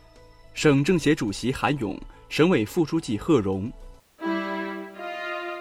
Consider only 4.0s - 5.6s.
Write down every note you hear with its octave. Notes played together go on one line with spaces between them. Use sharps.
G3 E4
F4 D#5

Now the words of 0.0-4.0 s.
省政协主席韩勇、省委副书记贺荣、